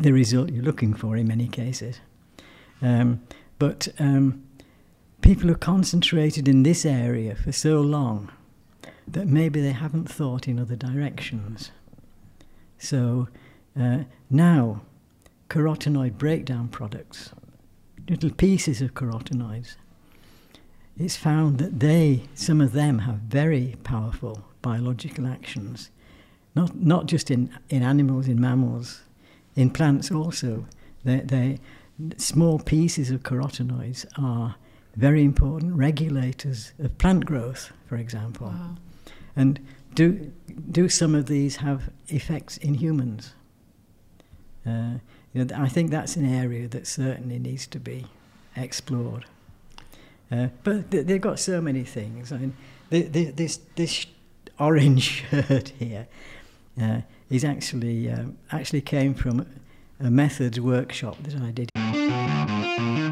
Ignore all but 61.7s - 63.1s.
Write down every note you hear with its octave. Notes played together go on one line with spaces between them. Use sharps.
A2
D4
B2
D2
G#2
F4
A#2
D#3